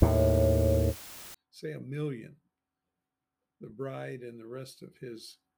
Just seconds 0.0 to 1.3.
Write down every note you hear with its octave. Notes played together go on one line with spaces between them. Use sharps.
D#2 A2